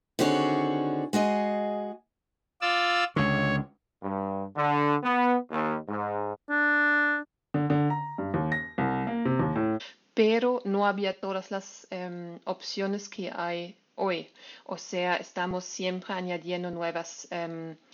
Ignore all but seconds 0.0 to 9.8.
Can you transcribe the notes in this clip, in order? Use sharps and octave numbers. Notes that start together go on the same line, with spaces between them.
D3 D#3 C4 F#4 G#4 C#5
G#3 F#4 G#4 D#5
F4 D5 E6
C#2 D3 C#5
G2
D3
B3
D#2
G#2
D4
D3
D3
A#5
G2
D#2
A#6
C2
A#3
C3
D#2
A2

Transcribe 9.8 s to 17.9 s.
pero no había todas las em, opciones que hay hoy. O sea, estamos siempre añadiendo nuevas, em,